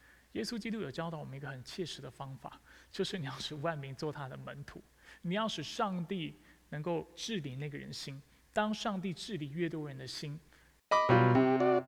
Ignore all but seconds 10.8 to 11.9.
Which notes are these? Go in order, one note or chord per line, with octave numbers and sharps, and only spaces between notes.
D#5 B5 D6
B2 F#3 G3 F4
C3 G4
F#4 D5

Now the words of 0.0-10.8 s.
耶稣基督有教导我们一个很切实的方法，就是你要使万民做他的门徒，你要使上帝能够治理那个人心。当上帝治理越多人的心，